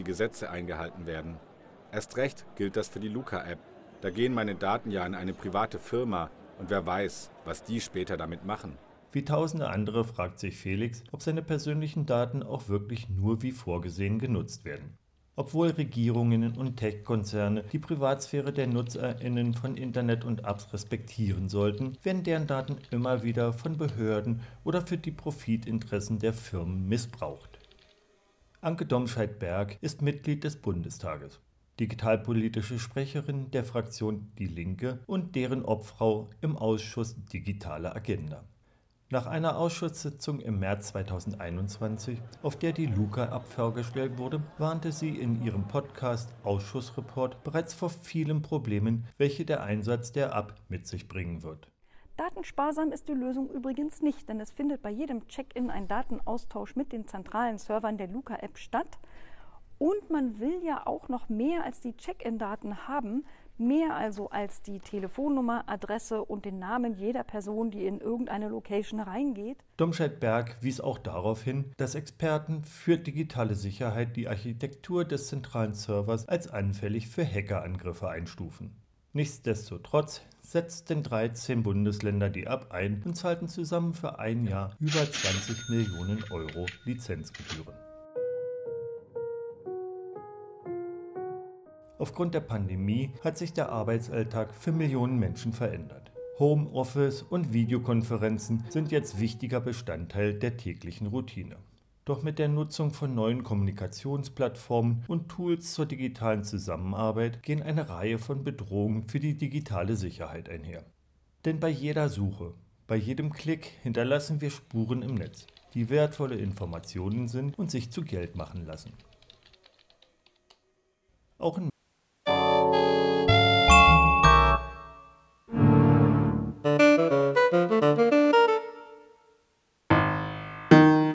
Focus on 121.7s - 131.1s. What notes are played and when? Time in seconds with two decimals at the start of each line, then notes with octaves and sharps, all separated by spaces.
122.27 F#2 D3 D#4 D5
122.73 G#4
123.29 G#2 F5
123.68 C#2 F#3 G#5 C#6 E7
123.87 C#2 D#3 E3
124.24 B1 D#3 A#4 C#5 E5 A5 D6 G6
125.53 C#2 F#2 A2 D3 A3 A#3
126.64 D3
126.79 D4
126.97 E3
127.10 C#3
127.36 B4
127.52 F3
127.70 A3
127.81 D3
127.97 A#3
128.11 D4
128.32 A#4
128.47 A4
129.90 G#1
130.71 D#3